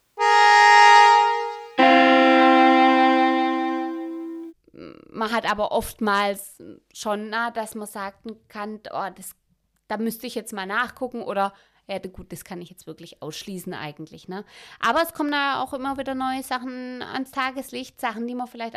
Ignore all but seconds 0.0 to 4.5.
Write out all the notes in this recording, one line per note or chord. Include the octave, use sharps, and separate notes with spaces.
G#4 A#4
C4 E4 F5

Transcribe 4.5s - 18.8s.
man hat aber oftmals schon, na, dass man sagen kann, oh, das, da müsste ich jetzt mal nachgucken oder ja, gut, das kann ich jetzt wirklich ausschließen eigentlich, ne? Aber es kommen da auch immer wieder neue Sachen ans Tageslicht, Sachen, die man vielleicht